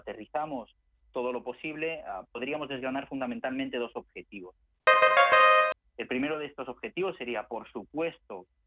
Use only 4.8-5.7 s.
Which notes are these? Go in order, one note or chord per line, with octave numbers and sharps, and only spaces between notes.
C5 D#5
C5 D#5
C#5 F5
C5 D#5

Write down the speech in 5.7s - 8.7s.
El primero de estos objetivos sería, por supuesto,